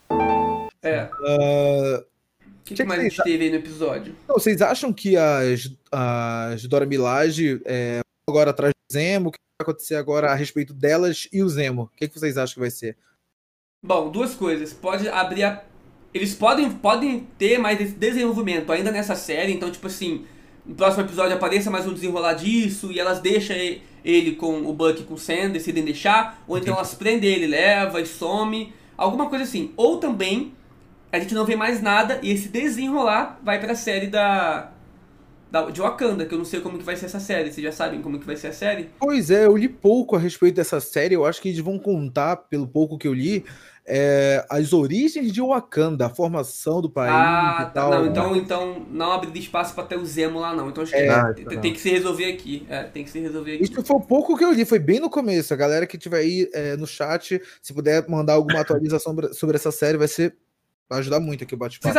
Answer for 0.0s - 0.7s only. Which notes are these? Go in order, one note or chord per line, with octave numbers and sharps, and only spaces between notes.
E2 E3 A3 A5
G5
A5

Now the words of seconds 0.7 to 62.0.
É. Ah, O que, que mais que a gente teve aí no episódio? então, vocês acham que as, as Dora Milaje é, agora atrás do Zemo? O que vai acontecer agora a respeito delas e o Zemo? O que, que vocês acham que vai ser? Bom, duas coisas. Pode abrir a... Eles podem, podem ter mais esse desenvolvimento ainda nessa série, então, tipo assim, no próximo episódio apareça mais um desenrolar disso e elas deixam ele com o Buck com o Sam, decidem deixar, ou então elas prendem ele, leva e some, alguma coisa assim. Ou também a gente não vê mais nada e esse desenrolar vai pra série da, da de Wakanda, que eu não sei como que vai ser essa série. Vocês já sabem como que vai ser a série? Pois é, eu li pouco a respeito dessa série. Eu acho que eles vão contar, pelo pouco que eu li, é, as origens de Wakanda, a formação do país Ah, e tá. tal. Não, né? então, então não abre espaço pra ter o Zemo lá, não. Então acho que É, Ah, tem, tem que se resolver aqui. É, tem que se resolver aqui. Isso foi o pouco que eu li, foi bem no começo. A galera que tiver aí é, no chat, se puder mandar alguma atualização sobre- essa série, vai ser. Vai ajudar muito aqui o Vocês bate-papo.